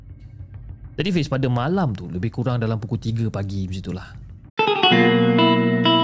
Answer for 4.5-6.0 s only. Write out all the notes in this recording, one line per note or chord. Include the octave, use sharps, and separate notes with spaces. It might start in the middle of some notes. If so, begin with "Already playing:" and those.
A4
G#4
G4
F#4
B2 F#3 A#3 F4
E4
E4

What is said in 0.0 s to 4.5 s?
Jadi Fiz pada malam tu lebih kurang dalam pukul 3 pagi macam itulah